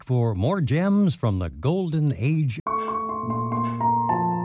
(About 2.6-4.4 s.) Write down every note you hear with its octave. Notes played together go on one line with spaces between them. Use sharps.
A3 C#6
C#6
A3
C6
A#2
C6
A#3 C6
A#3 A#5
F3 A5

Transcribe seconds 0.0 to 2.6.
for more gems from the golden age